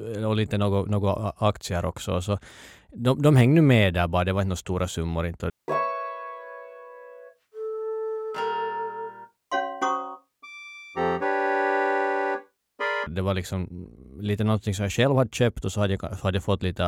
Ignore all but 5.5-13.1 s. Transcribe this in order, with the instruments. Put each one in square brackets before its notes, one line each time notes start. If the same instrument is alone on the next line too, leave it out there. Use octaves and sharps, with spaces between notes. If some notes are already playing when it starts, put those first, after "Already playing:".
[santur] B4 C#5 E5 C#6
[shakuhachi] A4
[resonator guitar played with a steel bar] A#2 G3 A#4
[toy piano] C#4 F#4 C#5 F5 C6
C#4 F#4 C5 A#5 C#6 D#6
[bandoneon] D6
F2 F3 G4 A4 A#5
D4 G4 B4 C#5
G#4 A#4 D5 G#5 B5 C6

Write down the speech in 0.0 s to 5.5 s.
och lite några, några aktier också. Så de, de hängde med där bara, det var inte några stora summor inte.